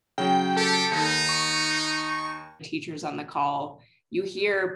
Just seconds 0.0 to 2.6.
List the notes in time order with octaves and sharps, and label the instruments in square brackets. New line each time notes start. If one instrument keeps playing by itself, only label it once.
[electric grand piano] C#3 F#3 [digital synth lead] G5
[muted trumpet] G4 [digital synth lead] A4
[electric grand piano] D#2 [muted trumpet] D#4
[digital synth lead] C#6